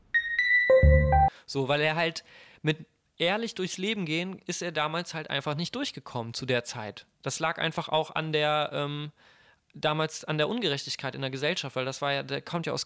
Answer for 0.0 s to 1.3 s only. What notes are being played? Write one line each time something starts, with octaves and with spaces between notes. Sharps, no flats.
A#6
B6
C5
D2
G5